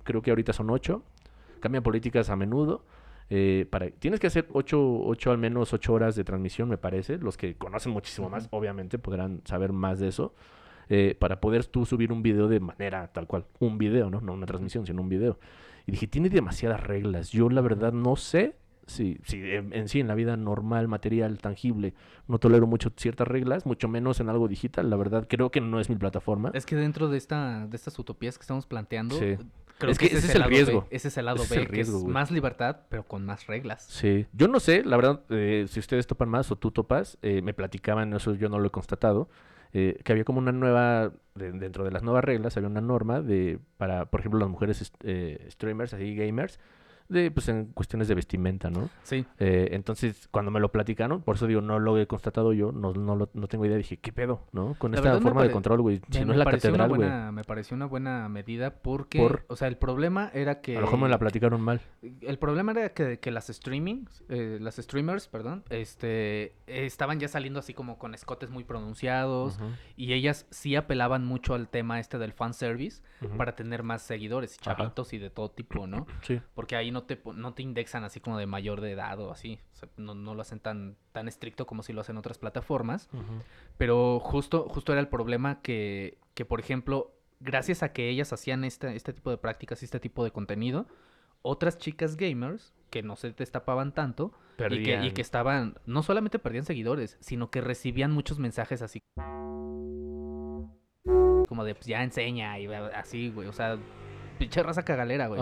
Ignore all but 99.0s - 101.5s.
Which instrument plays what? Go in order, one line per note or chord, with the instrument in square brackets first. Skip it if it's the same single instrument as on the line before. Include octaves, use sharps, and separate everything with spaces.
[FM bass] D2
[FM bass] C2 [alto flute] F#4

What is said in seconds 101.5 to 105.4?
como de, pues ya enseña y así, güey. O sea, pinche raza cagalera, güey.